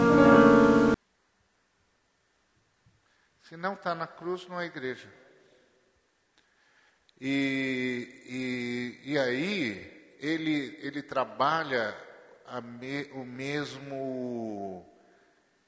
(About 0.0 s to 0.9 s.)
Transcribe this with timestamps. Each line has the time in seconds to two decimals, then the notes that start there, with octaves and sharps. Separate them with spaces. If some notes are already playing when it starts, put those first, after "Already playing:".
Already playing: F2 C#3 E3 A#3 C#4
0.10 D4
0.18 C#4
0.25 A#3
0.32 A3